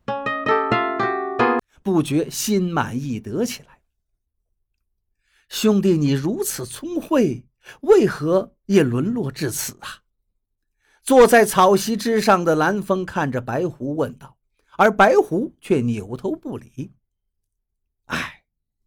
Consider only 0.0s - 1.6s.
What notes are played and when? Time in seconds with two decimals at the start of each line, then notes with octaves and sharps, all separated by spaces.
0.08 C#4
0.26 D#5
0.46 G4 A4 D#5
0.72 F4 E5 F5
0.99 F#4 G4
1.39 A#3 B3 F4 G#4